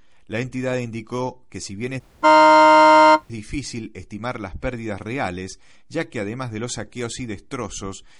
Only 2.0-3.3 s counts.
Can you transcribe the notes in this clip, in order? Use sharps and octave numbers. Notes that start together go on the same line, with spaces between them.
D#4 C6 F6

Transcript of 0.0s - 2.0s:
La entidad indicó que si bien es